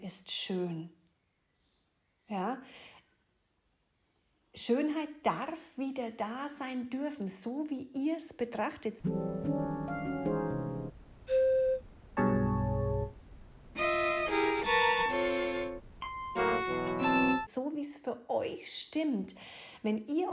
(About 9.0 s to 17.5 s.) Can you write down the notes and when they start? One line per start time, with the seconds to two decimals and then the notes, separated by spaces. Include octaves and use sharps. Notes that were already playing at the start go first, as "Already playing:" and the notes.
9.04 E3 F#3 G3 C4 A4
9.44 D#3 C#4 D4
9.88 F5
10.05 C#4 F#4
10.25 E3 G#3 D#4 G#4 C5
10.50 C3
11.29 C5
12.17 B1 G2 B2 G#4 C#5 A5
13.76 F4 D#5 E5
14.29 E4 G4 G#4 A#4
14.64 A#4 B4 A5 A#5 C#6
15.09 C4 F4 A4 C#5
16.02 C6
16.36 A2 F#3 A#3 F#4
16.67 B2 E3 F#3
17.00 C4 A5 E6